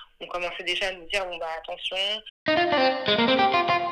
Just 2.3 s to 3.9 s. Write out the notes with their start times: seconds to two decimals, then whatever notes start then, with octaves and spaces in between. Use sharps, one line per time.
2.48 D#4
2.57 F4
2.72 D4
2.78 C4
3.08 G#3
3.18 A#3
3.28 C4
3.39 G4
3.54 F4
3.69 F4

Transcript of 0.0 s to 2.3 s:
on commençait déjà à nous dire bon bah attention,